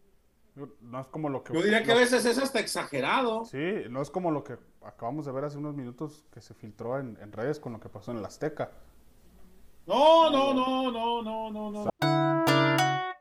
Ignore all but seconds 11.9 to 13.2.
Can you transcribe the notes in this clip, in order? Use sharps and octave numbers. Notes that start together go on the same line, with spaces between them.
D3 E4 F#5
C#3 D4 A#4
F#4